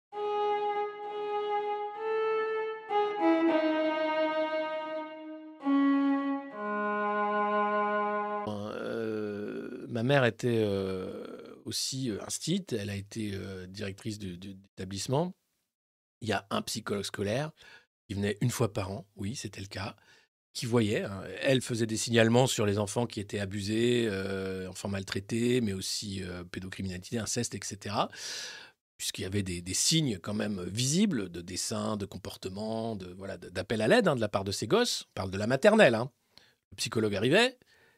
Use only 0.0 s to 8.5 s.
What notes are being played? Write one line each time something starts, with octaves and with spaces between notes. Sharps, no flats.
G#4
G#4
A4
G#4
E4
D#4
C#4
G#3